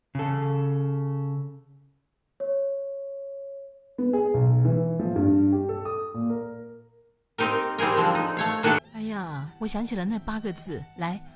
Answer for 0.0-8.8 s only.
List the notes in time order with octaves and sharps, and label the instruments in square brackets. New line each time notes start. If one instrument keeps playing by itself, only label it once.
[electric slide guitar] C#3 A4
[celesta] C#5
[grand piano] B3
G#4
B1
E3
F3
G2
G4
A4
D#6
A#2
A#4
[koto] C4 D#4 G4 A#4
G3 C4 D#4 G#4 A#4
D3 F3
D#4
A3 C#5 F5
D#3 D4 F#4 G4 A4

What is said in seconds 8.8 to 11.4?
哎呀，我想起了那八个字，来，